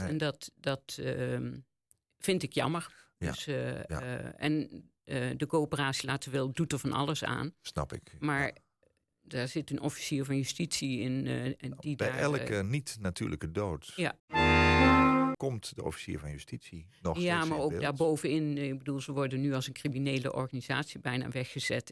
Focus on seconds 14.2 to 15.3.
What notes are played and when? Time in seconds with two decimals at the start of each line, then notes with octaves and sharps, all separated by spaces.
14.33 E2 D#3 F4 A5
14.78 C4